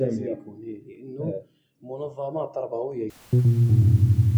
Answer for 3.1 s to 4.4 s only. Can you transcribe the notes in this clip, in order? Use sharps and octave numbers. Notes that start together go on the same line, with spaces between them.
B2
A#2
G#2
F#2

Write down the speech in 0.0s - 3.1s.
الاسلاميه يكون إيه، لأنه آه. منظمه تربوية